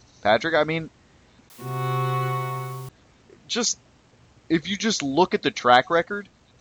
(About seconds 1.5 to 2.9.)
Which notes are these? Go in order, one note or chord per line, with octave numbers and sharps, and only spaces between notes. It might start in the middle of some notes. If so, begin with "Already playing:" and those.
C3 F#4